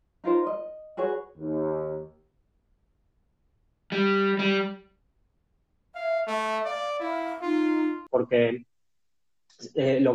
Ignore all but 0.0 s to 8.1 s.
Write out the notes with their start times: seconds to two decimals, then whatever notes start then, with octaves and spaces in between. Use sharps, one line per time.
0.24 D#4 F4 A#4 C5
0.47 D#5
0.97 F#4 G#4 B4 C#5
1.37 D#2
3.92 G3
4.39 G3
5.95 E5 F5
6.27 A3 E5
6.65 D5 F5
7.00 E4 F5
7.42 D#4 F4